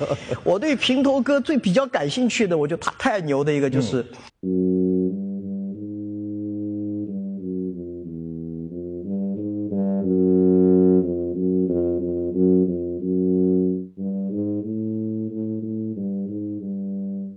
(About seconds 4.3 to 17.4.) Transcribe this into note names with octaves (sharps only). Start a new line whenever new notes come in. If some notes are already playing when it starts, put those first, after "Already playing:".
F#2
G2
G2
G#2
G2
F#2
F2
E2
F2
G2
G#2
G2
F#2
F2
F#2
F2
F2
F#2
F2
F#2
G2
G#2
A2
A2
A2
G2
G#2
G2